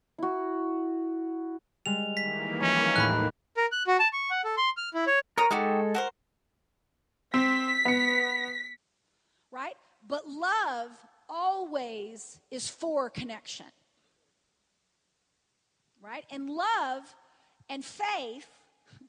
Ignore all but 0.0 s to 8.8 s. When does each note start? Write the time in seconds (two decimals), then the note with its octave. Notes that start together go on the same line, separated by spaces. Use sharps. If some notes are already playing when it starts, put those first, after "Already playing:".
0.18 E4 F#4
1.86 G3 G#3 F7
2.17 D#3 E3 A#3 B6
2.61 F3 C#4
2.96 A1 D#2 A2 B5 F#6
3.57 A#4
3.72 F#6
3.87 F#4
3.99 A5
4.13 C#6
4.30 F#5
4.44 A4
4.57 C6
4.77 F6
4.94 E4
5.07 C#5
5.38 A#4 C#5 A#5 D#6
5.51 G#3 D#4 F#4 G4 A4
5.95 F#4 A#4 C5
7.34 C4 B6
7.85 B3 C#7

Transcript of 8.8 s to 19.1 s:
right? But love always is for connection, right? And love and faith